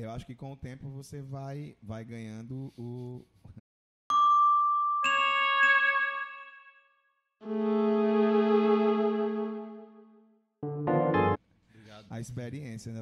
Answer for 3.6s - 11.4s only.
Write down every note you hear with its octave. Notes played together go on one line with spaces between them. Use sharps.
D6
C#5 E7 F7
E7
A3 G#4
D3
D#3 F3 B3 D4 F4
G2 G#4 A4 G#5 C6 A6